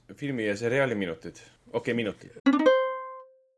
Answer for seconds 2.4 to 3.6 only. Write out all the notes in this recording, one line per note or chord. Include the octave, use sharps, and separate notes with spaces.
C#4
D4
D#4
C5